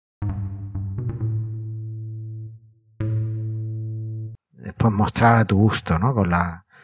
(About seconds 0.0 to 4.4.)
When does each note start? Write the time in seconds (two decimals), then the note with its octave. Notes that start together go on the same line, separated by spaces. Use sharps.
0.22 G#2
0.29 G2
0.75 G2
0.98 B2
1.09 A#2
1.20 A2
3.00 A2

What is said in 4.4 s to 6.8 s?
después mostrar a tu gusto, ¿no? Con, la,